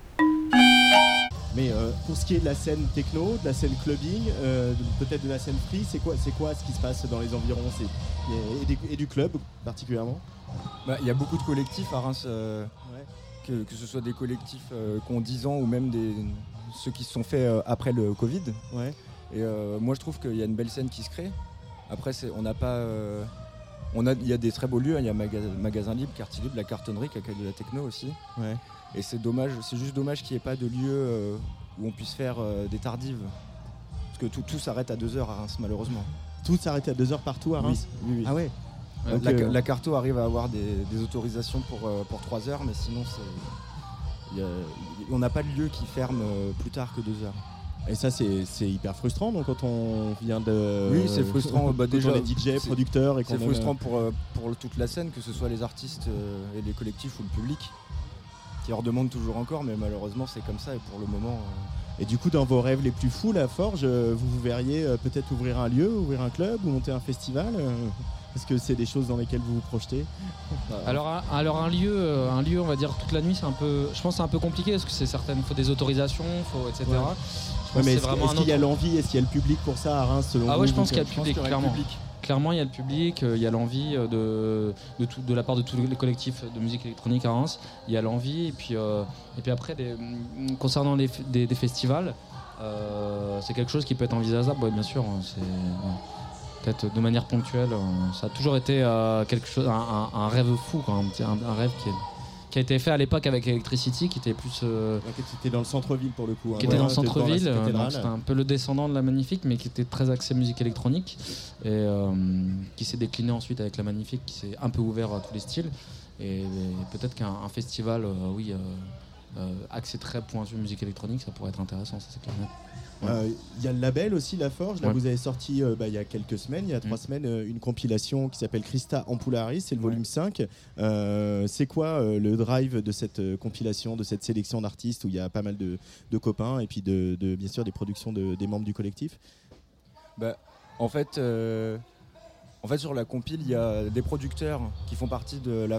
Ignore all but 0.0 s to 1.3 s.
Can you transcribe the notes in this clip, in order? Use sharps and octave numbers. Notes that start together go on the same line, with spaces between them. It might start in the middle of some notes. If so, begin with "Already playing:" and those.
D#4
B3 F#5 G5
D#5 G#5 A#5